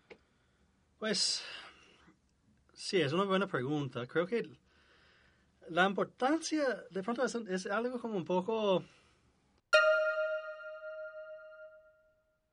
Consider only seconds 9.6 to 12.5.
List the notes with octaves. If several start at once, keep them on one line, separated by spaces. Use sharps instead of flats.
D#5 F6